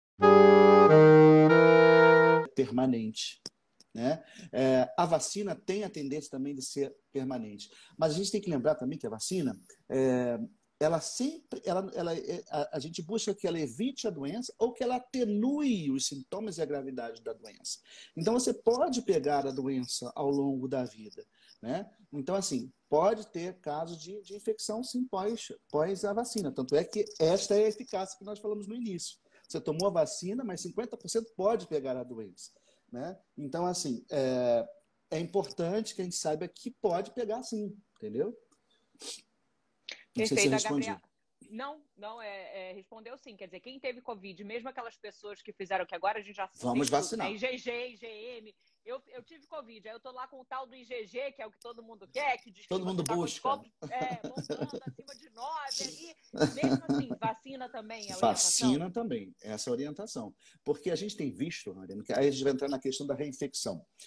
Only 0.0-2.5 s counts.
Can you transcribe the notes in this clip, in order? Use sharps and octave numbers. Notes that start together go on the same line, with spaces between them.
G2 G3 G#4
D#3
E3 A#4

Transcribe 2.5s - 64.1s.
permanente. Né? É, a vacina tem a tendência também de ser permanente. Mas a gente tem que lembrar também que a vacina é, ela sempre, ela, ela, é, a, a, gente busca que ela evite a doença ou que ela atenue os sintomas e a gravidade da doença. Então, você pode pegar a doença ao longo da vida, né? Então, assim, pode ter casos de, de infecção, sim, pós, pós a vacina. Tanto é que esta é a eficácia que nós falamos no início. Você tomou a vacina, mas 50% pode pegar a doença, né? Então, assim, é, é importante que a gente saiba que pode pegar sim, entendeu? Perfeito, se Gabriela. Não, não, é, é, respondeu sim. Quer dizer, quem teve Covid, mesmo aquelas pessoas que fizeram que agora a gente já Vamos vacinar. Né, IgG, IgM. Eu, eu tive Covid, aí eu tô lá com o tal do IgG, que é o que todo mundo quer, que diz todo mundo tá busca. Copos, é, montando acima de nove ali. Mesmo assim, vacina também é Vacina também, essa é a orientação. Porque a gente tem visto, Mariana, que aí a gente vai entrar na questão da reinfecção.